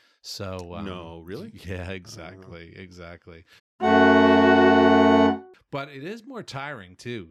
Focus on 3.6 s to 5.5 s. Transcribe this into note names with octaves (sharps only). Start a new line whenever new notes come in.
F#2 A3 F#4 F#5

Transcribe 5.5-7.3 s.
But it is more tiring too.